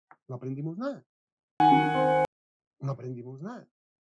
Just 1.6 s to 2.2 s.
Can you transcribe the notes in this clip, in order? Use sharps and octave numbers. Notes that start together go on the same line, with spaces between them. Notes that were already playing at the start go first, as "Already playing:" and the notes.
Already playing: D#3 F#5 G#5
D#3
C4